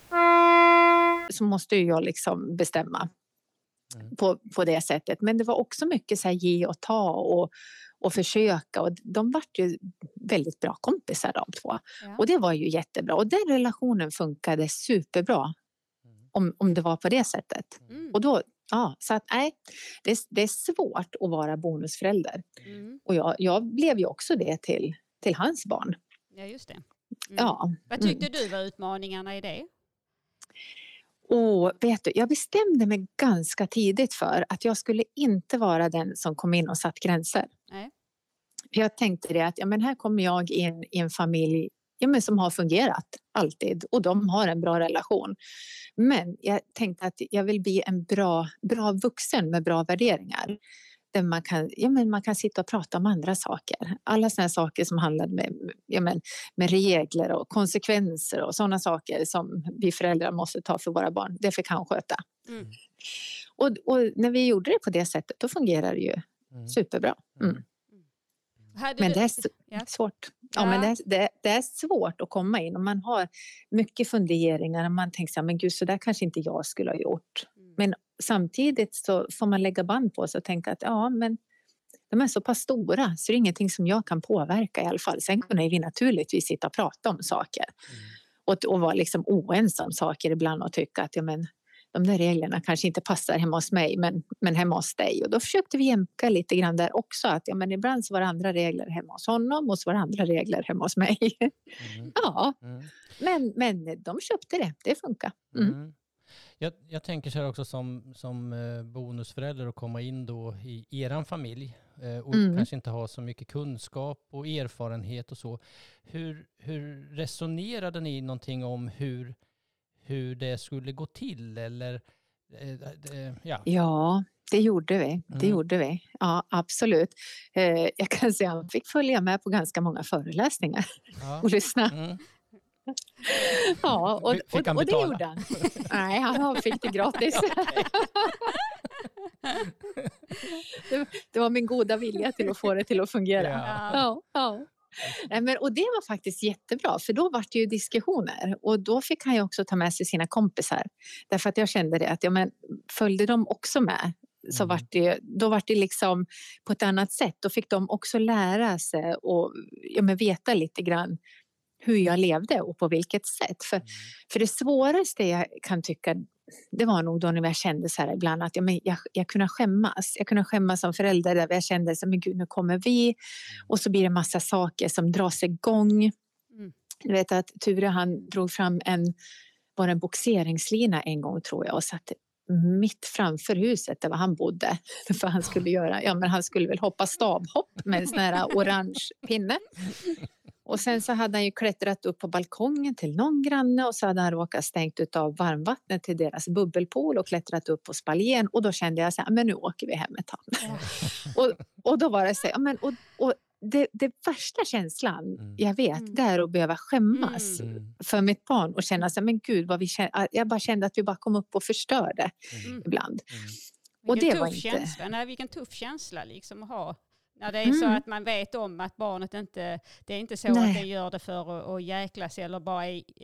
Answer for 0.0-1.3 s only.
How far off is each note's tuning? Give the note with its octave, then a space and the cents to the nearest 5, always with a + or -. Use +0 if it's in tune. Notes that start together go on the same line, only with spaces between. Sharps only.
F4 -40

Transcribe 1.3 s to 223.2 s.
så måste ju jag liksom bestämma Mm. på, på det sättet. Men det var också mycket så här ge och ta och, och försöka och de vart ju väldigt bra kompisar de två. Ja. Och det var ju jättebra och den relationen funkade superbra Mm. om, om det var på det sättet. Mm. Och då, ja, så att nej, det, är- det är svårt att vara bonusförälder. Mm. Och jag, jag blev ju också det till, till hans barn. Ja, just det. Mm. Ja. Vad tyckte du var utmaningarna i det? Och vet du, jag bestämde mig ganska tidigt för att jag skulle inte vara den som kom in och satt gränser. Nej. Jag tänkte det att ja, men här kommer jag in i en familj ja, men som har fungerat alltid och de har en bra relation. Men jag tänkte att jag vill bli en bra, bra vuxen med bra värderingar. Där man kan, ja, men man kan sitta och prata om andra saker. Alla sådana saker som handlar med, ja, men, med regler och konsekvenser och sådana saker som vi föräldrar måste ta för våra barn. Det fick han sköta. Mm. Och, och när vi gjorde det på det sättet då fungerar det ju Mm. superbra. Mm. Hade Men det är svårt. Ja, Ja. men det, det, det är svårt att komma in och man har mycket funderingar och man tänker så här, men gud, så där kanske inte jag skulle ha gjort. Mm. Men samtidigt så får man lägga band på sig och tänka att ja, men de är så pass stora så det är ingenting som jag kan påverka i alla fall. Sen kunde vi naturligtvis sitta och prata om saker och, och vara liksom oense om saker ibland och tycka att ja, men de där reglerna kanske inte passar hemma hos mig men, men hemma hos dig. Och då försökte vi jämka lite grann där också. Att ja, men ibland så var det andra regler hemma hos honom och så var det andra regler hemma hos mig. Mm. ja, Mm. men, men de köpte det. Det funkar. Mm. Mm. Jag, jag tänker så här också som, som eh, bonusförälder att komma in då i eran familj eh, och Mm. kanske inte ha så mycket kunskap och erfarenhet och så. Hur, hur resonerade ni någonting om hur, hur det skulle gå till eller eh, eh, ja. Ja, det gjorde vi. Det Mm. gjorde vi. Ja, absolut. Eh, jag kan säga att han fick följa med på ganska många föreläsningar ja. och lyssna. Mm. Ja, och, och, och det gjorde han. Nej, han fick det gratis. det, det var min goda vilja till att få det till att fungera. Ja. Ja, ja. Nej, men, och det var faktiskt jättebra för då var det ju diskussioner och då fick han ju också ta med sig sina kompisar. Därför att jag kände det att ja, men, följde de också med så Mm. vart det, då var det liksom på ett annat sätt. Då fick de också lära sig och ja, men, veta lite grann hur jag levde och på vilket sätt. För, för det svåraste jag kan tycka det var nog då när jag kände så här ibland att ja, men jag, jag kunde skämmas. Jag kunde skämmas som förälder där jag kände så men gud nu kommer vi och så blir det massa saker som dras igång. Mm. Du vet att Ture han drog fram en, var en boxeringslina en gång tror jag och satte mitt framför huset där han bodde. För han skulle göra, ja men han skulle väl hoppa stavhopp med en sån här orange pinne. Och sen så hade han ju klättrat upp på balkongen till någon granne och så hade han råkat stängt utav varmvattnet till deras bubbelpool och klättrat upp på spaljen och då kände jag så här, men nu åker vi hem ett tag. Och, och då var det så här, ja, men, och, och det, det värsta känslan Mm. jag vet, Mm. det är att behöva skämmas Mm. för mitt barn och känna så här, men gud vad vi kände, jag bara kände att vi bara kom upp och förstörde Mm. ibland. Mm. Och Vilken det var tuff inte- känsla. Nej, vilken tuff känsla liksom att ha. När det är så Mm. att man vet om att barnet inte, det är inte så Nej. att det gör det för att, att jäklas eller bara är